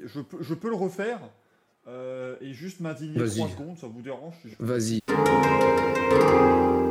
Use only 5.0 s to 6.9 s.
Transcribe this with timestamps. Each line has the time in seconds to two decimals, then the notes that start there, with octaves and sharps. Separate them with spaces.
5.08 F2 D3 G#3 A#4
5.26 A#4
5.43 C5
5.61 A#4
5.77 A#4
5.95 C5
6.11 F2 D#3 G3 G#4
6.21 G4
6.28 G#4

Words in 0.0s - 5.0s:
Je peux, je peux le refaire euh, et juste m'indigner. 3 secondes, ça vous dérange Vas-y.